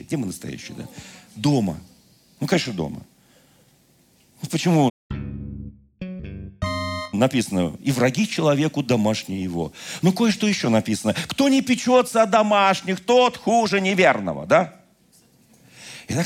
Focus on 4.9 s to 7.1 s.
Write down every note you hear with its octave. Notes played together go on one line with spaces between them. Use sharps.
C#2 G2 B2
F#3
D2 G2
F#2 C4 D#5 C6 C7